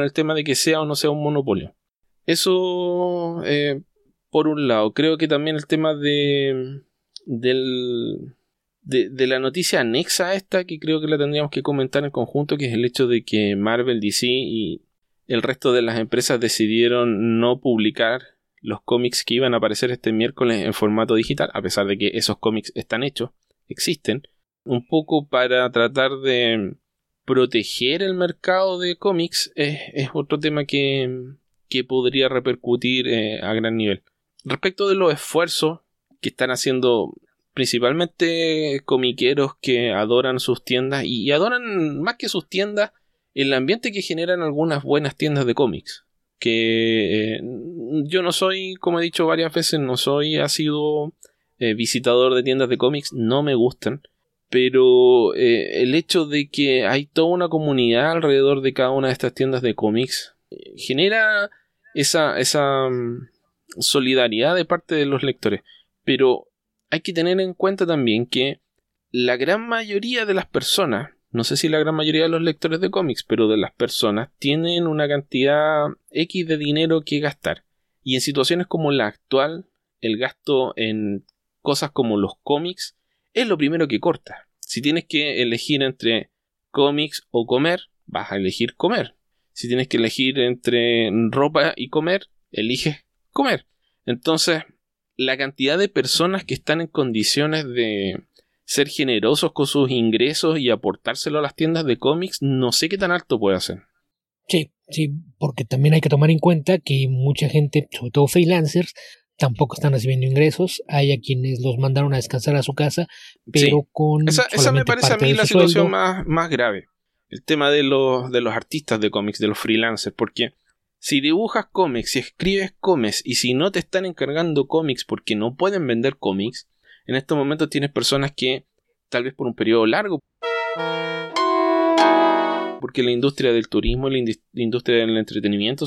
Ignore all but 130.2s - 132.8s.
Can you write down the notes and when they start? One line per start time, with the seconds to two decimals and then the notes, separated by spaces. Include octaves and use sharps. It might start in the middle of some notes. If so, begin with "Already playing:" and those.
130.43 A#4 E5
130.77 E3 A#4
131.36 E4 F#4 C6
131.98 G3 B3 D#4 F#4 G#4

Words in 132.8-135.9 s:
porque la industria del turismo y la, industria del entretenimiento